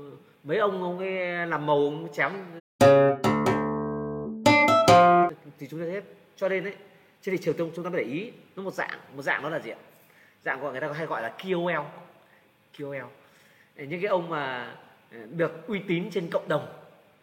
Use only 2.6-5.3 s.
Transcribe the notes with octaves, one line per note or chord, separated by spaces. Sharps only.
C#3
D2
D2
D4
E5
F3